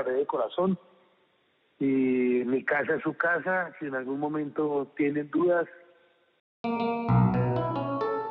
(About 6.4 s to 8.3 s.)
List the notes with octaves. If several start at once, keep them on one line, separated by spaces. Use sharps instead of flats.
A#3
A#3
B1
B2
E4
C#4
A4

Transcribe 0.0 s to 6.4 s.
haré de corazón. Y mi casa es su casa, si en algún momento tienen dudas,